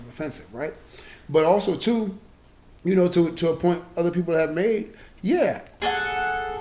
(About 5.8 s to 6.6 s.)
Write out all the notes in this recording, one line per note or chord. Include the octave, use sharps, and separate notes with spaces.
G#4 A4 F5 F#5